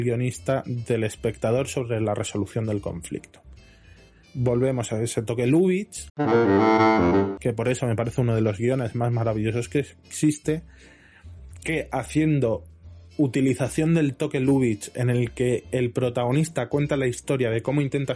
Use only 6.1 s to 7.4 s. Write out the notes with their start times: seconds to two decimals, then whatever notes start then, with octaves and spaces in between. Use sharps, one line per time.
6.19 D3
6.26 A2
6.32 A#2
6.45 G2
6.58 A2
6.78 A2
6.99 F2
7.12 G2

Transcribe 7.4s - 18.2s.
que por eso me parece uno de los guiones más maravillosos que existe, que haciendo utilización del toque Lubitsch en el que el protagonista cuenta la historia de cómo intenta